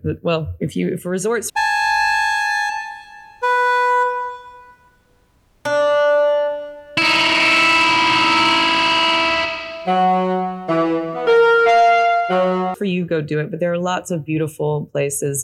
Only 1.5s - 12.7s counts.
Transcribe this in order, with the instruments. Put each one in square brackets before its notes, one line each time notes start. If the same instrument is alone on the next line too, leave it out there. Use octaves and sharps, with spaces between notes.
[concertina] G#5 A5
B4
[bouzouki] D4
[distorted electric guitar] D#4 E4
[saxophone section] F#3
E3
B3
A#4
F5
F#3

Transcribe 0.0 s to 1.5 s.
The, well, if you if resorts